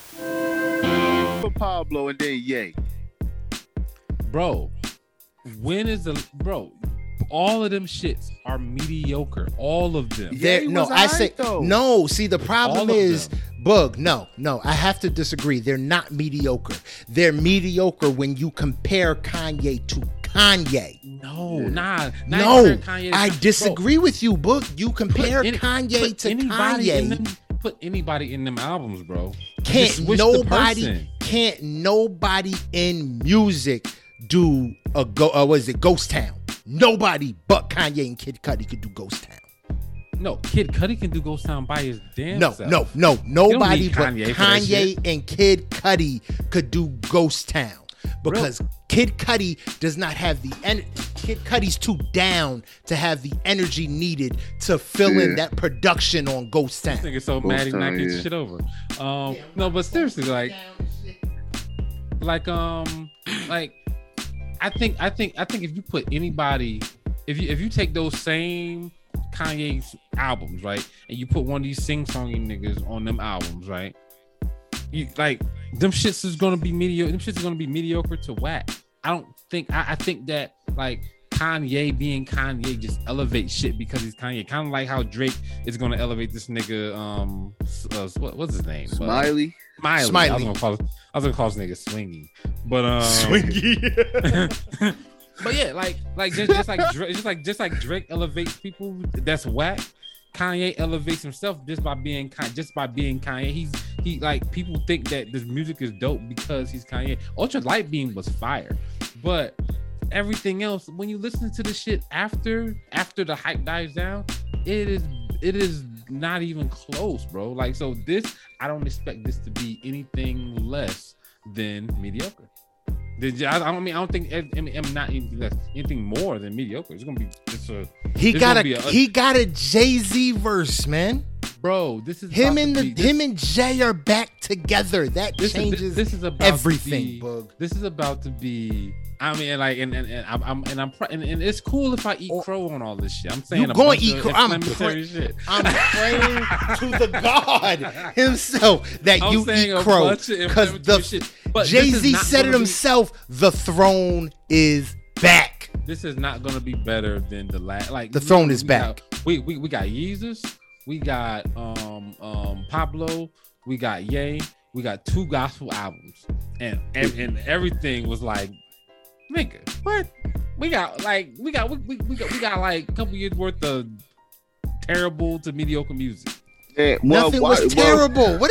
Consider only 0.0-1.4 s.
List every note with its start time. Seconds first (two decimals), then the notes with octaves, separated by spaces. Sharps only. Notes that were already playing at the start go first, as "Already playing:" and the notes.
0.17 E4 C5
0.84 F3 C4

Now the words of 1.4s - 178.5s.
of Pablo and then Ye, bro. When is the bro? All of them shits are mediocre. All of them. Yeah, no, I say though. no. See, the problem is Bug. No, no, I have to disagree. They're not mediocre. They're mediocre when you compare Kanye to Kanye. No, nah, no. I disagree bro. with you, Book. You compare any, Kanye to Kanye. Them, put anybody in them albums, bro. Can't nobody? Can't nobody in music do a go? Uh, what is it? Ghost Town. Nobody but Kanye and Kid Cudi could do Ghost Town. No, Kid Cudi can do Ghost Town by his damn no, self. No, no, no, nobody but Kanye, Kanye and Kid Cudi could do Ghost Town because really? Kid Cudi does not have the en- Kid Cudi's too down to have the energy needed to fill yeah. in that production on Ghost Town. I think it's so Ghost mad he's not getting yeah. shit over. Um, yeah, no, but seriously, like, like, um, like I think I think I think if you put anybody, if you if you take those same Kanye's albums, right, and you put one of these sing songing niggas on them albums, right, you like them shits is gonna be mediocre. Them shits is gonna be mediocre to whack. I don't think I, I think that like Kanye being Kanye just elevates shit because he's Kanye. Kind of like how Drake is going to elevate this nigga. Um, uh, what, what's his name? Smiley. Uh, Smiley. Smiley. I was gonna call. It, I was gonna call this nigga Swingy, but um, Swingy. but yeah, like like just, just like Drake, just like just like Drake elevates people. That's whack. Kanye elevates himself just by being just by being Kanye. He's he like people think that this music is dope because he's Kanye. Ultra Light Beam was fire, but everything else when you listen to the shit after after the hype dies down, it is it is not even close, bro. Like so this I don't expect this to be anything less than mediocre. Did you, I, mean I don't think I mean, I'm not anything less, anything more than mediocre. It's gonna be just a he got a, a- he got a Jay Z verse, man. bro. This is Him and the be- this- him and Jay are back together. That this changes is this is about everything, be. This is about to be. I mean, like, and and, and I'm, I'm and I'm and, and it's cool if I eat Or- crow on all this shit. I'm saying You a gonna eat crow. I'm pray- shit. I'm praying to the God himself that I'm you eat crow because the shit. But this Jay is Z said it gonna be- himself. The throne is back. This is not gonna be better than the last. Like The throne is we back. got- we we we got Yeezus, we got um um Pablo, we got Ye, we got two gospel albums, and and, and everything was like, nigga, what? We got like we got we, we, we got we got like a couple years worth of terrible to mediocre music. Yeah, well, Nothing why- was well, terrible. what